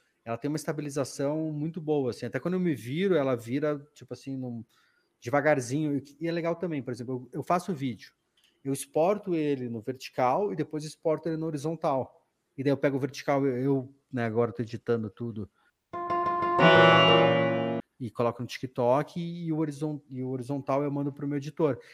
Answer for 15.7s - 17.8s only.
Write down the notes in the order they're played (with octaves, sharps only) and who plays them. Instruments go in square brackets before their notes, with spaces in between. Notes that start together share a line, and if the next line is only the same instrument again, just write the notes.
[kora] F4
F4
F4
F4
[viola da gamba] E3 [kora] F#3
[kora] A#2
C#4
A#2